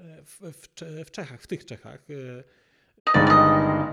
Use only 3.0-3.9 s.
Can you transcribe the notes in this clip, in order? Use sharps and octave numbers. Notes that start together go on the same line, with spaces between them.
D#5
G1 G2 D#3 G#3 D#4 D5
D5
D#5